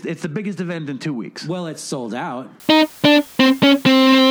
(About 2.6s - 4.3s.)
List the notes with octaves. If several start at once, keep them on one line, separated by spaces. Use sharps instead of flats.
D#4
D4
C4
C#4
C4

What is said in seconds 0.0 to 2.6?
It's the biggest event in two weeks. Well, it's sold out.